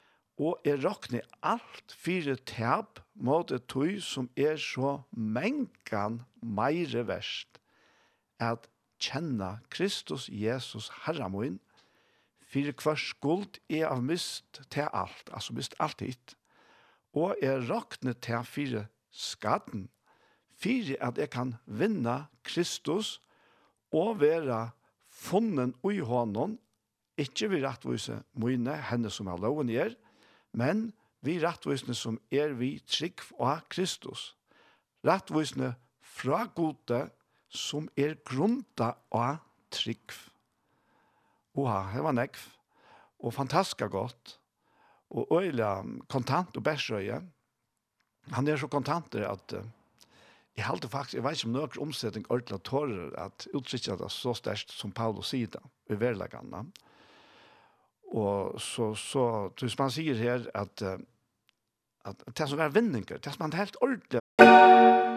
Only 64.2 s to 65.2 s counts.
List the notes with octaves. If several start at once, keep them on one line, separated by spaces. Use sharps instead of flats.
A#3 F#4 D5 F#6 D#7